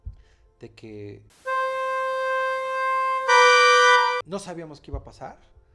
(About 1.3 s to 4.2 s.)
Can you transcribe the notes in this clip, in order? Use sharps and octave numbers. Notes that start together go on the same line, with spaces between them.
C5
B4 A#5 B5 D6 G6